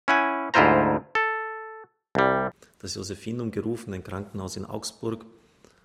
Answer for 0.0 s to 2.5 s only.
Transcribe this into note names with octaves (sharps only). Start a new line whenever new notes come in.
C#4 E4 F#5 G#5
D2 G#2 E4 F4 C5 A#5
A4
C2 G3